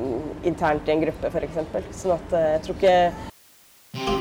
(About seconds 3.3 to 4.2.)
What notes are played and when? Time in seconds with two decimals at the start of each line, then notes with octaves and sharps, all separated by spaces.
3.95 C3
4.07 F4 G4